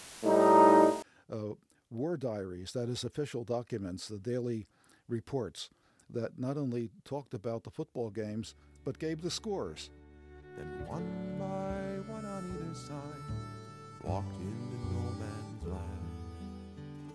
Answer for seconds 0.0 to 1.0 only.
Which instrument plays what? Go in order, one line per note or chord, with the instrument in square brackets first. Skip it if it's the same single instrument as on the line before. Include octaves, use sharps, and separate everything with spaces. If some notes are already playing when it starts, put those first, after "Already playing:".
[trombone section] A2 G3 D#4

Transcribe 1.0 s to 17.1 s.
uh, war diaries, that is, official documents, the daily reports, that not only talked about the football games, but gave the scores. Then, one by one on either side, walked into no man's land.